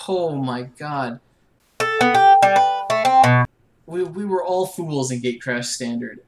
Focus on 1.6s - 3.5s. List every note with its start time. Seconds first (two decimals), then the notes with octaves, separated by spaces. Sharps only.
1.80 A4
2.01 B3
2.14 G4
2.42 G3
2.56 B4
2.90 A3
3.05 C4
3.24 B2